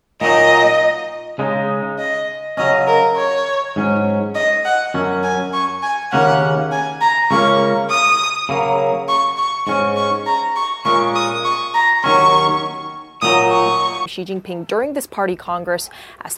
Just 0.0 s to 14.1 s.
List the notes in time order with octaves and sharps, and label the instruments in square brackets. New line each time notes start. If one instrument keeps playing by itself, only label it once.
[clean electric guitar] A#2 F#3 D#4 [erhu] D#5
[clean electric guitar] C#3 G#3 D#4
[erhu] D#5
[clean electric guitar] C#3 F#3 C#4 [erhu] D#5
[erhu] A#4
C#5
[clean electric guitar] G#2 F#3 C#4
[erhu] D#5
F#5
[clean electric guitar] F#2 F#3 C#4
[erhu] G#5
C#6
G#5
[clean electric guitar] D#2 C#3 A#3 C#4 [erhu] F#5
[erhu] G#5
A#5
[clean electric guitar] C#2 C#3 A#3 C#4 [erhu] C#6
[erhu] D#6
[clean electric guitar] C#3 F#3 A#3
[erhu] C#6
C#6
[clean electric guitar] G#2 G#3 C#4 [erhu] C#6
[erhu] C#6
A#5
C#6
[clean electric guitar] A#2 G#3 C#4 [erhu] C#6
[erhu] D#6
C#6
A#5
[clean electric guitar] D#2 D#3 F#3 C#4 [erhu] C#6
[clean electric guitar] A#2 F#3 D#4 [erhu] D#6
[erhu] C#6